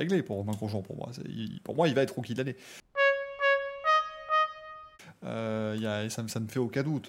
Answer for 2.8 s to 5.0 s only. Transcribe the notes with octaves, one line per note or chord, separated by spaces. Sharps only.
C#5
C#5
D#5
D#5